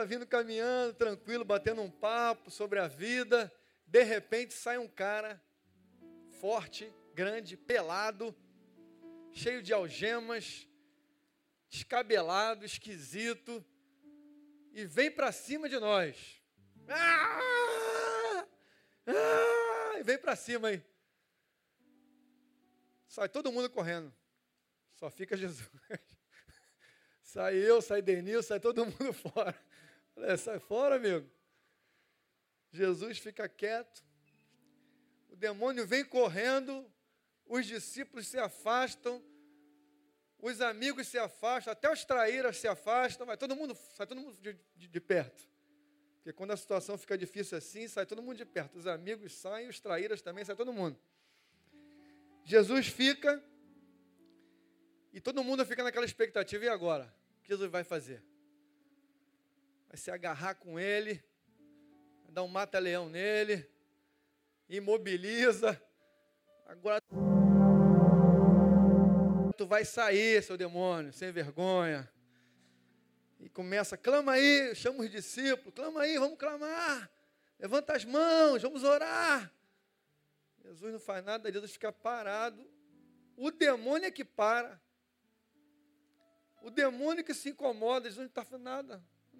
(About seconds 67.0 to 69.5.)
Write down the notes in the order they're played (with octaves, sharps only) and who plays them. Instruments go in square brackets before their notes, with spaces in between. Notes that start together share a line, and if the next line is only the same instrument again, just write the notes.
[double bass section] D#2 F3 G3